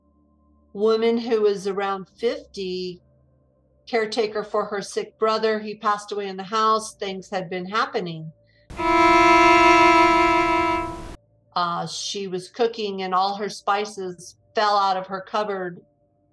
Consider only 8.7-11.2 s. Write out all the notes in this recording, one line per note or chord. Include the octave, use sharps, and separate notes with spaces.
E4 F4